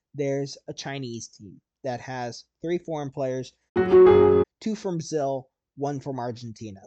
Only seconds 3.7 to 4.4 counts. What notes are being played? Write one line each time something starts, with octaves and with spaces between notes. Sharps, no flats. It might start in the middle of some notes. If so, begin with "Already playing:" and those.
F#3 F#4
F#3 F#4
F#2 G#4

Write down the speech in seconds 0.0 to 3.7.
there's a Chinese team that has three foreign players,